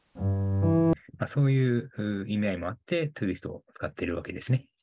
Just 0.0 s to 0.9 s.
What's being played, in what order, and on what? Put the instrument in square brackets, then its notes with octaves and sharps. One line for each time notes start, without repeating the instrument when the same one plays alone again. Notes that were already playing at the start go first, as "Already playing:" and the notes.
[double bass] G2
E3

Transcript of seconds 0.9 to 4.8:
まあ、そういうう意味合いもあって、 Todoist を使っているわけですね。